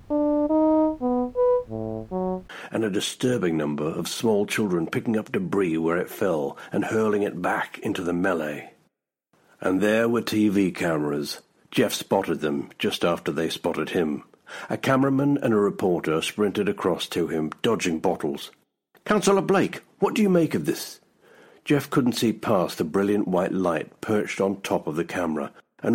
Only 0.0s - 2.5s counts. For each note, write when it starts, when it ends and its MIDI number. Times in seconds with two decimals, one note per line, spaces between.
0.10 0.49 62
0.50 0.90 63
1.01 1.25 59
1.36 1.57 71
1.69 2.00 45
2.11 2.35 54